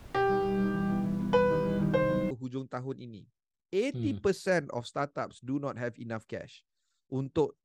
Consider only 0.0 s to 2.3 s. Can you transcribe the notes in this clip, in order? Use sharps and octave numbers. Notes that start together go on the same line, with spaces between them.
B2 G4
G3 D#4
B2
G3 D#4
E3
B3 E4
E3
B3 E4
E2 B4
D#3 G3 D#4 G4
E2
D#3 G3 D#4 G4
C3 C5
F#3 B3 F#4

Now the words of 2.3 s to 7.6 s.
hujung tahun ini 80% hmm. of startups do not have enough cash untuk